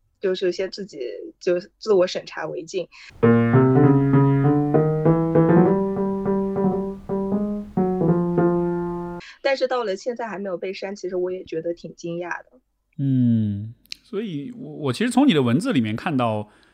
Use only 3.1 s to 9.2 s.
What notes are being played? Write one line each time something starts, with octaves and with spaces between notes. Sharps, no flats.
A#2
C3
D3
C#3
C#3
D3
D#3
E3
E3
F3
F#3
G3
G3
G3
G3
F#3
G3
G3
G#3
F#3
E3
F3
F3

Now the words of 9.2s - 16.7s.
但是到了现在还没有被删，其实我也觉得挺惊讶的。嗯，所以我我其实从你的文字里面看到